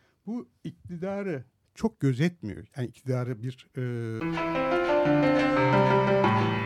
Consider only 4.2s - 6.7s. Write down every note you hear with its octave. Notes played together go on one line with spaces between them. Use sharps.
E3
E4
C4
F4
D4
D3
C4
C4
C3
G3
G3
G3
A2
E3